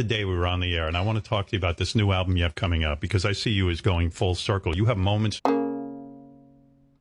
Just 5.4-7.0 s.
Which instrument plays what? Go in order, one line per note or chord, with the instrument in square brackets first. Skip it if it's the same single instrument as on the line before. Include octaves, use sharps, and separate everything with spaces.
[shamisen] C#3 A#3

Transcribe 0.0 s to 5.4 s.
day we were on the air, and I want to talk to you about this new album you have coming up because I see you as going full circle. You have moments